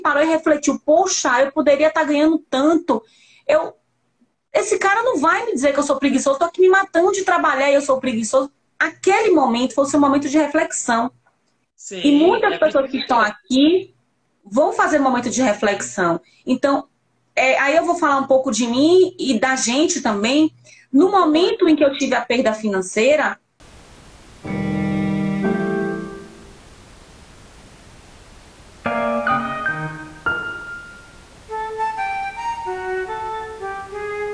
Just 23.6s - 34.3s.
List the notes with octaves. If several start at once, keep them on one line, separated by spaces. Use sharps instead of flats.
F1 D#3 G3 C#7
E3 F3 A3 G4
A#3 D5 E5 F5 G#5
C#3 G5 D#6 F#6
D#5
D#3 G6
F6
A4
A5
G5
A#5
F#4
A4
G4
G#4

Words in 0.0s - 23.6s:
parou e refletiu. Poxa, eu poderia estar tá ganhando tanto. Eu, esse cara não vai me dizer que eu sou preguiçoso, estou aqui me matando de trabalhar e eu sou preguiçoso. Aquele momento foi o seu momento de reflexão. Sim, e muitas é pessoas que estão aqui vão fazer um momento de reflexão. Então, é, aí eu vou falar um pouco de mim e da gente também. No momento em que eu tive a perda financeira,